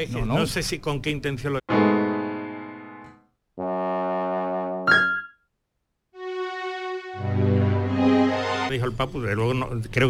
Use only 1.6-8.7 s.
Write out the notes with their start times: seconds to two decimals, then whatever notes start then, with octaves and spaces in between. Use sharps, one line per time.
1.69 G#2 B2 G#3 A3
3.59 F#2
4.87 F6 G#6
6.12 F#4
7.13 G2 B2
7.80 C4 G#4 D#5
8.23 A#4 F#5 A5 C6 D#6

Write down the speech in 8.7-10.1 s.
dijo el Papu, de luego no- creo